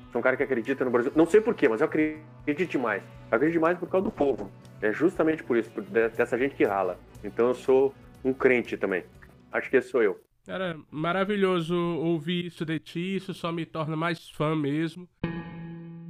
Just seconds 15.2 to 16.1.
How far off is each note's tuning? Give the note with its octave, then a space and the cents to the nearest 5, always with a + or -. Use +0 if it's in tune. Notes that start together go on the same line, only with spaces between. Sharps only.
E3 +25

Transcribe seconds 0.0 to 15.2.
Sou um cara que acredita no Brasil. Não sei porquê, mas eu acredito demais. Eu acredito demais por causa do povo. É justamente por isso, por dessa gente que rala. Então eu sou um crente também. Acho que esse sou eu. Cara, maravilhoso ouvir isso de ti. Isso só me torna mais fã mesmo.